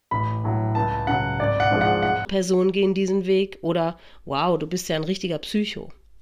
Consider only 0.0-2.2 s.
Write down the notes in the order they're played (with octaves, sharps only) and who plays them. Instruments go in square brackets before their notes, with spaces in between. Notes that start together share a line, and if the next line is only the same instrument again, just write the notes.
[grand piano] A1 B5
A2 F#3
C#2 A5
C#3 F#3 F#5
G#1 D5
F#5
G#2 F3 G#3
F#5
F#5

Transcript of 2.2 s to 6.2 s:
Personen gehen diesen Weg oder wow, du bist ja ein richtiger Psycho.